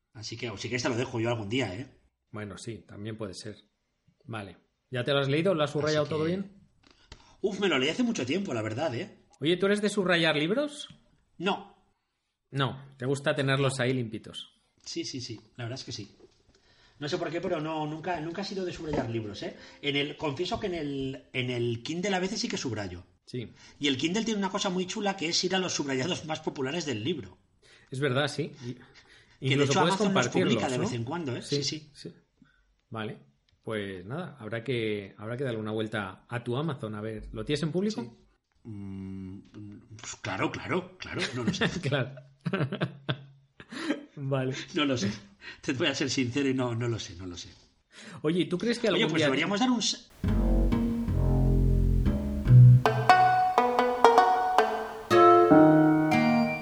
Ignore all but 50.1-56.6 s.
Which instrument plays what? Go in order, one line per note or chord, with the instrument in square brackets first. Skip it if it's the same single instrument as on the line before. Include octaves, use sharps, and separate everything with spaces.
[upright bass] F#1 A3
A#3
F1
C#2 D4
B2 F#3
[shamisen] A3
F#4
B3
B3
A#4
F#4
A3
[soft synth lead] F4 [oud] A4 C#5 D#5
[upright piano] D#3 [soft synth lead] F#5
[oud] A#3 F4 [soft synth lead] D7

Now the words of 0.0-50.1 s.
Así que, o si quieres te lo dejo yo algún día, ¿eh? Bueno, sí, también puede ser. Vale. ¿Ya te lo has leído? ¿Lo has subrayado que- todo bien? Uf, me lo leí hace mucho tiempo, la verdad, ¿eh? Oye, ¿tú eres de subrayar libros? No. No, te gusta tenerlos ahí limpitos. Sí, sí, sí, la verdad es que sí. No sé por qué, pero no, nunca, nunca he sido de subrayar libros, ¿eh? En el, confieso que en el, en el Kindle a veces sí que subrayo. Sí, Y el Kindle tiene una cosa muy chula que es ir a los subrayados más populares del libro. es verdad, sí. Y- Que de hecho Amazon los publica de ¿no? vez en cuando, ¿eh? Sí, sí. Vale, pues nada, habrá que, habrá que darle una vuelta a tu Amazon. A ver, ¿lo tienes en público? Mm, pues claro, claro, claro, no lo sé. claro. vale. No lo sé. Te voy a ser sincero y no, no lo sé, no lo sé. Oye, ¿y ¿tú crees que algún Oye, pues día deberíamos dar un...